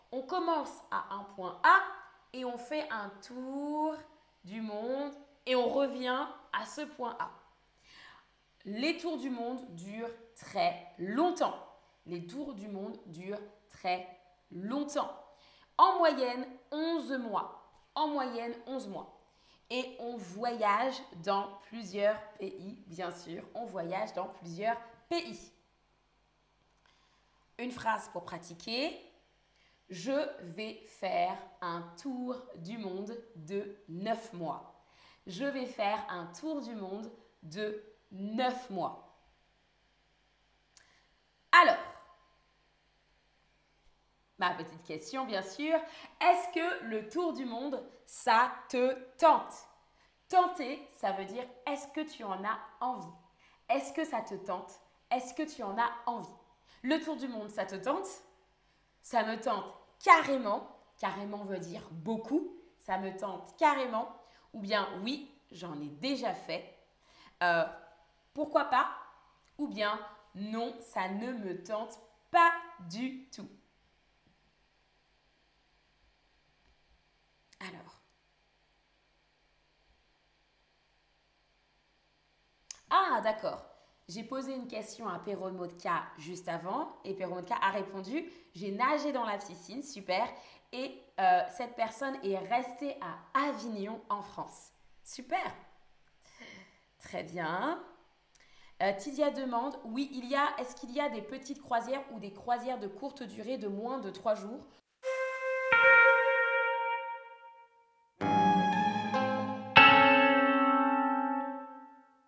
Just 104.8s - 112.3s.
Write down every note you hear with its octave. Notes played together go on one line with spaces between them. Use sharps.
C5
A#4
A1 G2 F#3 G#5
A2 G#3 A5
C4 C5
C4 C#4 A4